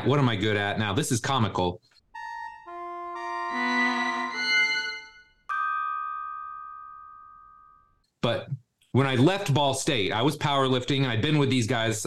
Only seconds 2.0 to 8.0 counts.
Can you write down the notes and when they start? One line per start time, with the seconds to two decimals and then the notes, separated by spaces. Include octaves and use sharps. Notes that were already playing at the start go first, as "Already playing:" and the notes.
2.15 A5 A#5
2.67 F4
3.15 F4 A#5 D6
3.53 B3 B6
4.34 A4 F#6 C7
5.49 D6 D#6 G6